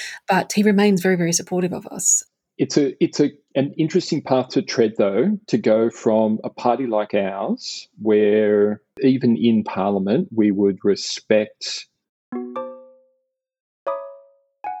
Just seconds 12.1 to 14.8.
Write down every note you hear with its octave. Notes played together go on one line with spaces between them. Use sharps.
B3 F#4
C5 A5 D6
C#5 E5 A#5 B5 D6 D#6
F#5 G#5